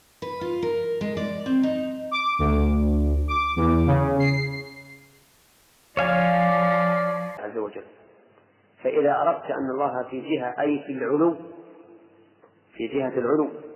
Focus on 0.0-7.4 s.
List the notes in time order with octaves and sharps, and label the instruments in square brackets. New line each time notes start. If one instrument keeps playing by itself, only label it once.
[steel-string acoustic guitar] B4
F4
A#4
G#3
D5
C4
D#4
[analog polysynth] D6
D2
D6
E2
C#3
C7
[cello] F3 [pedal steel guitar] C#5 F5 G#5 [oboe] D5